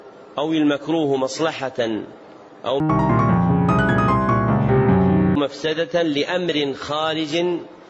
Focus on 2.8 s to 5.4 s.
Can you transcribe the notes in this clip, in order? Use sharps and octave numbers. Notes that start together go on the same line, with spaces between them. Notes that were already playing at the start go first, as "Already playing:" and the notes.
Already playing: D#3
C2 C#6
A#5
A#2 C6
C#6
F2
C#3
C2 D#6
F#6
A#2 G#6
D#6
C2 C6
A#2 C#6
C#2
C3
F#2
D#3